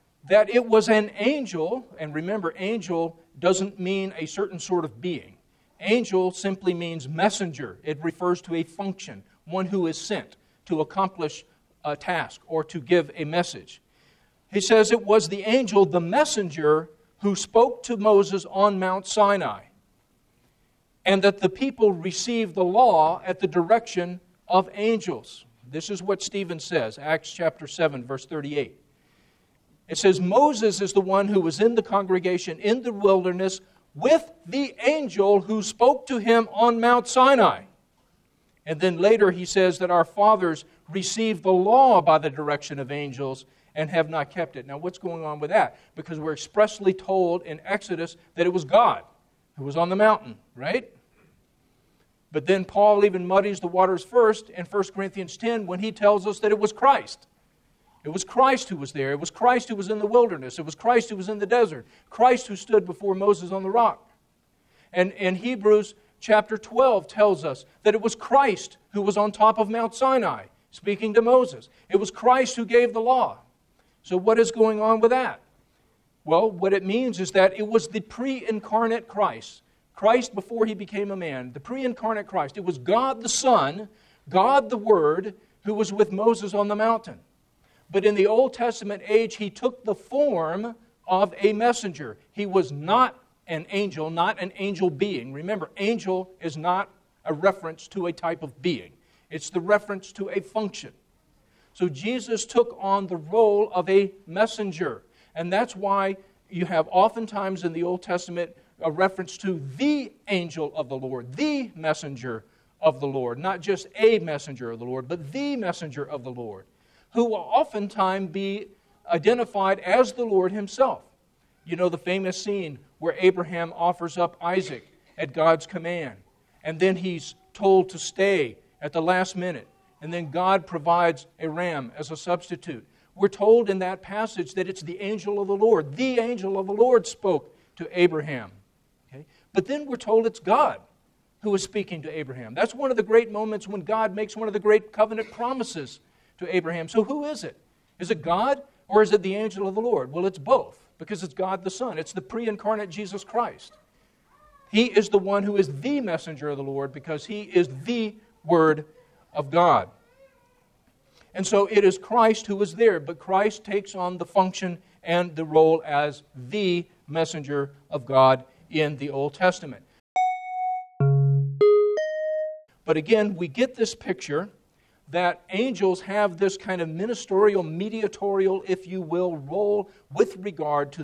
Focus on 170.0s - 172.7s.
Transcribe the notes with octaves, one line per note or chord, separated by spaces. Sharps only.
F#5
C#3
G#4
D#5